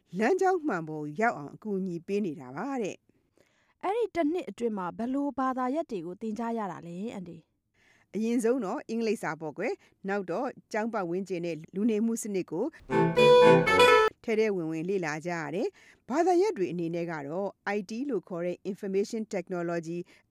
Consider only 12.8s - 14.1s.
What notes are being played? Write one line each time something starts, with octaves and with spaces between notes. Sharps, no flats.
C3 E3 A3
D2 B4
C3 E3 A3
F#2 A4
B4
A4